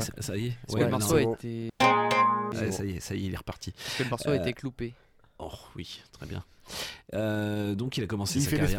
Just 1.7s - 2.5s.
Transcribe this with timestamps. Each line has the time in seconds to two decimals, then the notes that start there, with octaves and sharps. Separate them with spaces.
1.80 A#2 F3 G#3 C4
2.11 C4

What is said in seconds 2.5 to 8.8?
Ouais, ça y est, ça y est, il est reparti. Est-ce que le morceau a Euh, été cloupé? Oh oui, très bien. Euh, donc il a commencé Il sa fait des carrière.